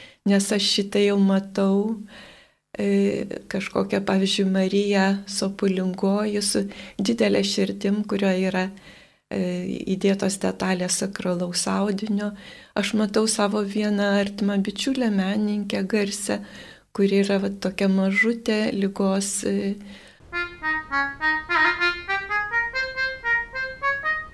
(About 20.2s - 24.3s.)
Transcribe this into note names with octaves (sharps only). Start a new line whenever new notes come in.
F4
D#4
C#4
D#4
F4
D#4
F4
F4
G4
G#4
A#4
C5
C5
A#4
C5
C#5
D#5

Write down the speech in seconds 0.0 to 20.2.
nes aš šitą jau matau e, kažkokią, pavyzdžiui, Mariją sopulingoji su didelė širdim, kurioje yra e, įdėtos detalės sakralaus audinio. Aš matau savo vieną artimą bičiulę menininkę garsę, kuri yra va, tokia mažutė lygos e,